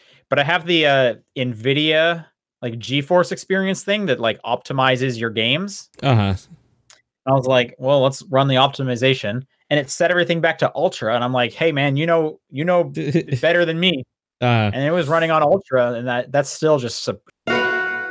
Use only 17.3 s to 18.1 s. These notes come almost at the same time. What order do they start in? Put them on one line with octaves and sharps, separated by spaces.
F5 F#4 B4 F#5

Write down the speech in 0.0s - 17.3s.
But I have the uh, Nvidia like GeForce experience thing that like optimizes your games. Uh-huh. I was like, well, let's run the optimization, and it set everything back to ultra. And I'm like, hey man, you know, you know better than me. uh And it was running on ultra, and that that still just